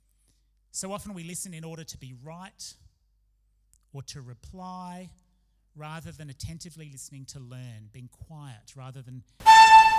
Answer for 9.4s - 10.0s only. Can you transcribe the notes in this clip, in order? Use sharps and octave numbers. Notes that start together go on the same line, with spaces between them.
A5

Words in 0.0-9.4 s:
So often we listen in order to be right or to reply rather than attentively listening to learn, being quiet rather than